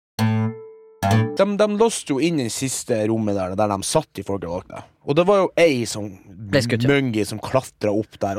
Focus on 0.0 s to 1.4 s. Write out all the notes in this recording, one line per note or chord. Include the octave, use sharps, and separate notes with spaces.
A2
G2
A2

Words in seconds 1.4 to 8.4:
de, de låste jo inn i siste rommet der Der de satt i folkevalgte. Og det var jo ei som Ble skutt, ja. Mungi som klatra opp der.